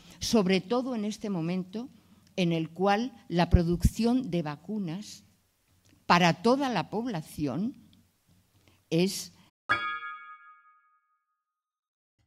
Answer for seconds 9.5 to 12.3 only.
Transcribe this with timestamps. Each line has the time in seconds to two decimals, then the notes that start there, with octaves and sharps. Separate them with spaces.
9.69 D#6 F6 G#6 C#7 D7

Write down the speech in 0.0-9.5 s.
sobre todo en este momento en el cual la producción de vacunas para toda la población es